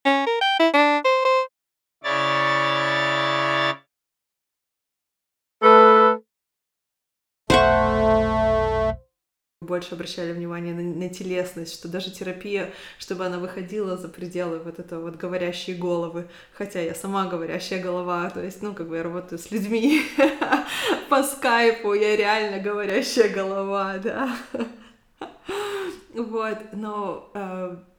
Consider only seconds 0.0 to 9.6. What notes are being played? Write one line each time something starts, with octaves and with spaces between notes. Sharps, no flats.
C#4
A#4
G5
E4
D4
C5
C5
C#3 E4 C#5 D5 A6
A3 A4 B4
F1 B1 A3 C5 F#5 C#6